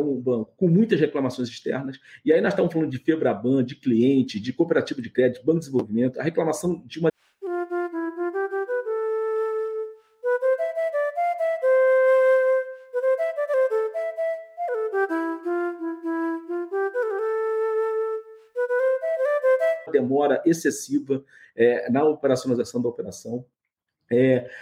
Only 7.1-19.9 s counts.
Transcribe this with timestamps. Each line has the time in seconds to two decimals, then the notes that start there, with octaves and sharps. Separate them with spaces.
7.42 G4
7.47 F4
7.70 F4
7.92 E4
8.16 F4
8.33 G4
8.51 G4
8.68 B4
8.85 A4
10.24 B4
10.42 C5
10.59 E5
10.76 E5
10.93 D5
11.16 F5
11.39 E5
11.62 C5
12.94 B4
13.02 C5
13.18 E5
13.37 D5
13.48 D5
13.54 C5
13.70 A4
13.94 E5
14.17 E5
14.58 F5
14.68 B4
14.75 A4
14.92 G4
15.09 E4
15.44 F4
15.79 E4
16.03 E4
16.48 F4
16.71 G4
16.94 B4
17.03 A4
17.11 G4
17.19 A4
18.56 B4
18.69 B4
18.80 C5
19.02 E5
19.18 C5
19.25 D5
19.43 C5
19.60 E5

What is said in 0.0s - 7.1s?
um banco com muitas reclamações externas, e aí nós estamos falando de Febraban, de cliente, de cooperativa de crédito, banco de desenvolvimento, a reclamação de uma